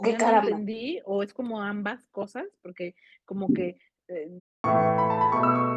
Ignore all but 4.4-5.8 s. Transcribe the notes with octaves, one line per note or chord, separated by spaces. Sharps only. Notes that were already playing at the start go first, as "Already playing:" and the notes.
A2 E3 A3 C#6
B5
A5
B5
B2 A3 C#6
E6
C#6